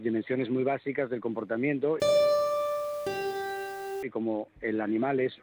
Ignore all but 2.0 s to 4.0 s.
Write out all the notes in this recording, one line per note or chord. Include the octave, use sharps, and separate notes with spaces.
D5
G4